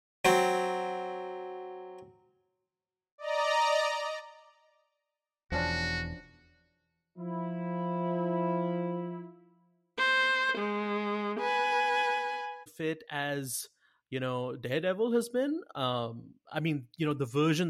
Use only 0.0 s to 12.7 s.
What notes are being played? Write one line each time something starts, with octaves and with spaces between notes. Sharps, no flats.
F#3 C4
D5 D#5 A#5
E1 E2 F3 C#4 D4 F#4
F3 E4
C5
G#3
B4 G#5